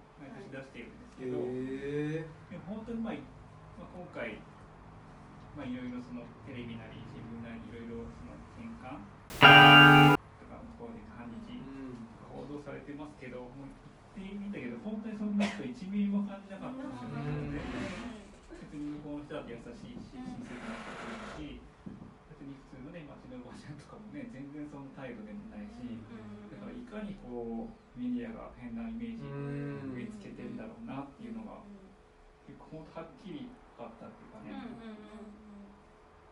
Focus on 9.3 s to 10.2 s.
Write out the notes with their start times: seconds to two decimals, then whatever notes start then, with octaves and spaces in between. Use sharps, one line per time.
9.43 D3 B3 G#4 F5 G5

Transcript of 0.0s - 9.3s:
毎年出しているんですけど、へえでも本当にまあ、まあ、今回まあいろいろそのテレビなり新聞なりいろいろその転換